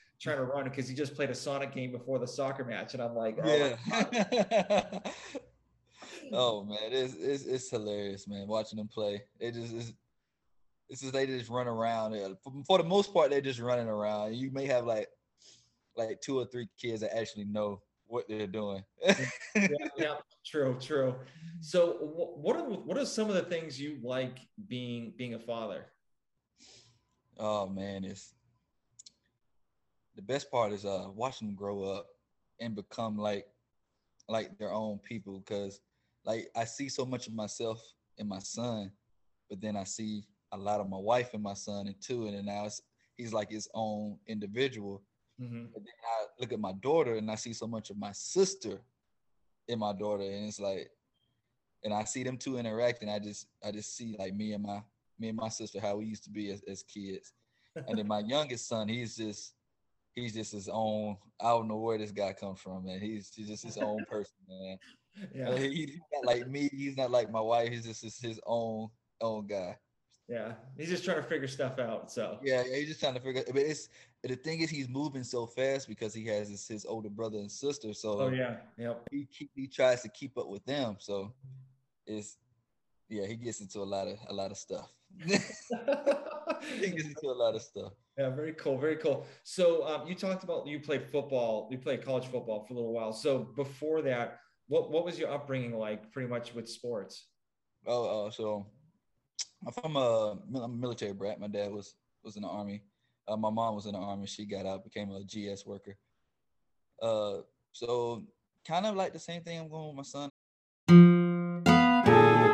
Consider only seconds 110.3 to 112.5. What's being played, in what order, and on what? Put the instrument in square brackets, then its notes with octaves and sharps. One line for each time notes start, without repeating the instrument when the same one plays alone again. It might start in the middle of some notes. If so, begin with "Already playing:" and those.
[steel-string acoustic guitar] F3
B3 B4 F5
[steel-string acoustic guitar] A#2 [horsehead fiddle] G#4 A4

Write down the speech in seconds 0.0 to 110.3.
trying to run because he just played a Sonic game before the soccer match, and I'm like, oh, Yeah. oh man, it's, it's it's hilarious, man. Watching them play, it just is. It's just they just run around. Uh, for, for the most part, they're just running around. You may have like like two or three kids that actually know what they're doing. yeah, yeah, true, true. So, wh- what are what are some of the things you like being being a father? Oh man, it's the best part is uh watching them grow up and become like like their own people because like I see so much of myself in my son, but then I see a lot of my wife and my son and too, and then now it's, he's like his own individual. Mhm. But then look at my daughter and I see so much of my sister in my daughter, and it's like, and I see them two interacting. I just I just see like me and my me and my sister how we used to be as, as kids, and then my youngest son, he's just he's just his own. I don't know where this guy comes from, man. He's, he's just his own person, man. Yeah, He, he's not like me. He's not like my wife. He's just his, his own own guy. Yeah. He's just trying to figure stuff out. So, Yeah, yeah, he's just trying to figure. But it's the thing is he's moving so fast because he has his, his older brother and sister. So oh yeah, yep. he keep, he tries to keep up with them. So it's yeah, he gets into a lot of a lot of stuff. he gets into a lot of stuff. Yeah, very cool, very cool. So um, you talked about you played football, you played college football for a little while. So before that, what what was your upbringing like, pretty much with sports? Oh, uh, so I'm from a, I'm a military brat. My dad was was in the army. Uh, my mom was in the army. She got out, became a GS worker. Uh, so kind of like the same thing I'm going with my son.